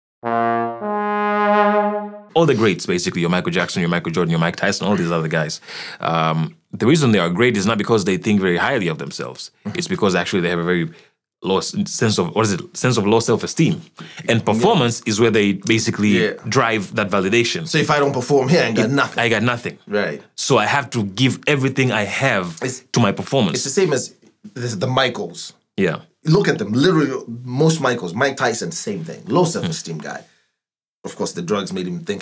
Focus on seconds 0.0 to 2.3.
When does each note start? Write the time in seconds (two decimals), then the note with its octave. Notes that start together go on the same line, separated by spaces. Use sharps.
0.24 A#2
0.82 G#3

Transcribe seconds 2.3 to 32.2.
all the greats basically, your Michael Jackson, your Michael Jordan, your Mike Tyson, all these other guys. Um, the reason they are great is not because they think very highly of themselves. It's because actually they have a very low sense of what is it? Sense of low self esteem, and performance is where they basically Yeah. drive that validation. So if I don't perform here, I ain't got nothing. I got nothing. right. So I have to give everything I have It's- to my performance. It's the same as the, the Michaels. Yeah. Look at them. Literally, most Michaels. Mike Tyson, same thing. Low self esteem guy. Of course, the drugs made him think